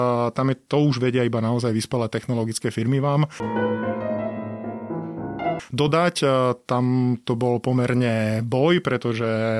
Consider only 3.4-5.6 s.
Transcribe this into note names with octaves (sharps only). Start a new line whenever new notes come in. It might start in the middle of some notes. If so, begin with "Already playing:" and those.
Already playing: A2 E3 G#3 A#4
A2 B4
A#3 C5
D#5
A2
E5
A2
A#3
E3
C#2
F5
E3 E5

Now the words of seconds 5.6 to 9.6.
dodať. Tam to bol pomerne boj, pretože